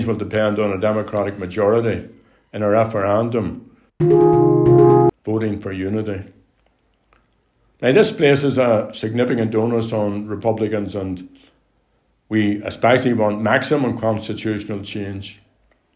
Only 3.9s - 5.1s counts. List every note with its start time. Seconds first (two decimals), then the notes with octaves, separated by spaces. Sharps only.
4.00 D#3 F4
4.10 G#4
4.21 F4
4.33 C3 D#4
4.66 C3 F4
4.78 G#4
4.90 F4